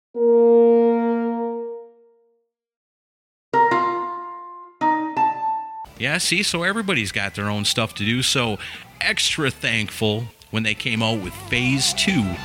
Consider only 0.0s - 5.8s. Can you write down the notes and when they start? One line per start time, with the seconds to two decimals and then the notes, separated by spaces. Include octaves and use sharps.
0.17 A#3 A#4
3.53 A#4
3.71 F4
4.81 D#4
5.17 A5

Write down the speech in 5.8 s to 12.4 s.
Yeah, see, so everybody's got their own stuff to do. So extra thankful when they came out with Phase 2,